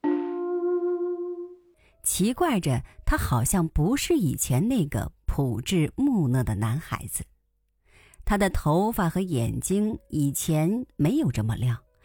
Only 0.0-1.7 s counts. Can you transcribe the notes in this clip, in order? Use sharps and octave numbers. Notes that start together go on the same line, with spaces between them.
D4 F4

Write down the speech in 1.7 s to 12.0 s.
奇怪着他好像不是以前那个朴质木讷的男孩子，他的头发和眼睛以前没有这么亮。